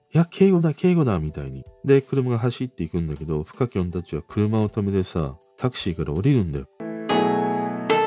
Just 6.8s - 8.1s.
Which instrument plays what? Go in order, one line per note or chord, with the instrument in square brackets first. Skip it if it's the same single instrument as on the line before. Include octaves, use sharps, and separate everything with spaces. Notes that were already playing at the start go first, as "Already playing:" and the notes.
Already playing: [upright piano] E3 A3 E4
[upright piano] B2 F#3 A3 E4 A4 [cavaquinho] G#4
[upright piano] D#3 [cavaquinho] A4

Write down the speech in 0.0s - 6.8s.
いや、敬語だ、敬語だ、みたいに。で、車が走っていくんだけど、深京たちは車を止めてさ、タクシーから降りるんだよ。